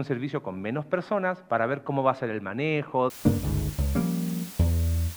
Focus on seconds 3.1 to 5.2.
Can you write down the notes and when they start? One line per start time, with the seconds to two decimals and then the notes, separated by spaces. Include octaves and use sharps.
3.25 G2 C#3 A#3 D4
3.42 G1 C#2 G#2
3.78 C#2
3.95 F3 G3 A#3 C#4
4.59 E2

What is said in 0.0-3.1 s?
servicio con menos personas para ver cómo va a ser el manejo?